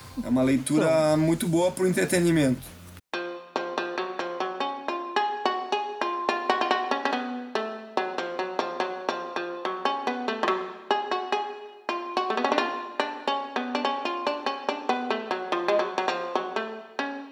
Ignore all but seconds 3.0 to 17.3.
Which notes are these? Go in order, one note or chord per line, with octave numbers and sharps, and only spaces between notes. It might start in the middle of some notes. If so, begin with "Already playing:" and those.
F3
F3
F3
F#3
F3
F#3
C#4
F4
G#4
F#4
G#4
F4
F4
F#4
F4
F#4
C#4
C#4
B3
A3
F#3
F3
F#3
F3
F#3
F3
F3
F#3
C#4
B3
A3
F3
F#3
G#4
F#4
G#4
F4
F#4
A3
B3
C#4
D4
F4
D4
C#4
B3
D4
C#4
F4
D4
C#4
D4
B3
A3
F#3
F3
G#3
F#3
F#3
F3
F#3
A3
C#4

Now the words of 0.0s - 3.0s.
É uma leitura muito boa pro entretenimento.